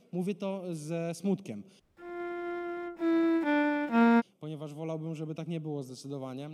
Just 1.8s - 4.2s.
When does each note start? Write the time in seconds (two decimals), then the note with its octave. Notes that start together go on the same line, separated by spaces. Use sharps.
2.02 F4
2.97 E4
3.44 D4
3.91 A#3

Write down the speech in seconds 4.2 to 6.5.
ponieważ wolałbym, żeby tak nie było zdecydowanie.